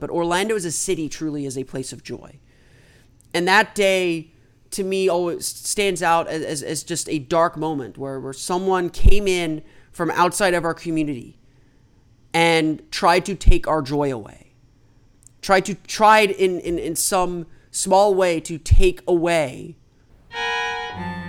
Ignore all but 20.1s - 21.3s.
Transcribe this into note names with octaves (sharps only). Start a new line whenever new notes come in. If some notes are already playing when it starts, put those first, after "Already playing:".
A#4 F#5 G#5 B5
F#2 F3 A5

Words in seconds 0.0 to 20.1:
But Orlando as a city truly is a place of joy. And that day to me always stands out as, as, as just a dark moment where, where someone came in from outside of our community and tried to take our joy away. Tried to tried in, in, in some small way to take away